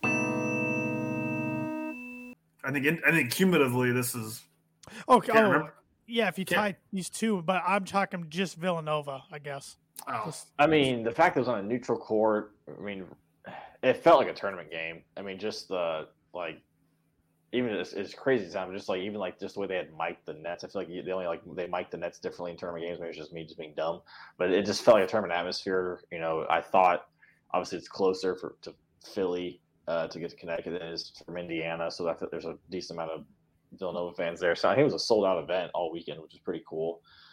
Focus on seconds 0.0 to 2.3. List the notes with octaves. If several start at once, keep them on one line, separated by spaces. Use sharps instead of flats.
C#2 A#2 A3 B3 D#4 E7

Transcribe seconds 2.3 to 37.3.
I think in, I think cumulatively this is Okay. Oh, remember. Yeah. If you Can't- tie these two, but I'm talking just Villanova, I guess. oh, Just- I mean, the fact that it was on a neutral court. I mean, it felt like a tournament game. I mean, just the like, even as, as crazy as I'm just like even like just the way they had mic'd the nets. I feel like they only like they mic'd the nets differently in tournament games. Maybe it's just me just being dumb, but it just felt like a tournament atmosphere. You know, I thought obviously it's closer for to Philly uh, to get to Connecticut than it is from Indiana, so I thought there's a decent amount of Villanova fans there. So I think it was a sold out event all weekend, which is pretty cool.